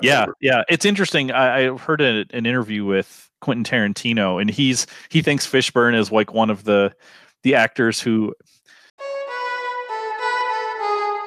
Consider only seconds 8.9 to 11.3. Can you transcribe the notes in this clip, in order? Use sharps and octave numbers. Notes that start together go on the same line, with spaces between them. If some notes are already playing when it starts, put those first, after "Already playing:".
C#5
B4
A4
B4
A4
G#4